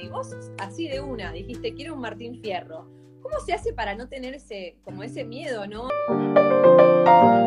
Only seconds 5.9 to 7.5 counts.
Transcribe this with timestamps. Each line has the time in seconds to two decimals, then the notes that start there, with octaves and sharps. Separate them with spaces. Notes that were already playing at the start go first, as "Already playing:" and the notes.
Already playing: D5
6.08 D3 G3 A#3
6.36 D5
6.50 C5
6.63 D3 F3 C4 C5
6.79 D5
7.06 F5 A#5
7.21 A#2 G3 A#3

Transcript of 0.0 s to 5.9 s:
Y vos así de una dijiste quiero un Martín Fierro. ¿Cómo se hace para no tener ese, como ese miedo, ¿no?